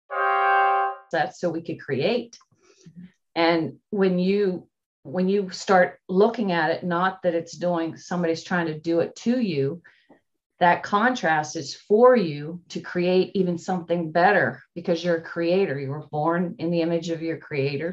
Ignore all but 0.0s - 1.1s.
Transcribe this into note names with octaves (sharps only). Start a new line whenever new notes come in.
G4 C5 C#5 D#5 F5 G5